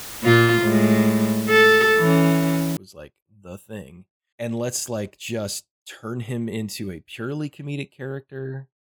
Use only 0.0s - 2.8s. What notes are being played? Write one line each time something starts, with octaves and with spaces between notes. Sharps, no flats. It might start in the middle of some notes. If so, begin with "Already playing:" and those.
A#2 F4
A2 G#3
A4
E3 C#4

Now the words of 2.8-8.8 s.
was like the thing, and let's like just turn him into a purely comedic character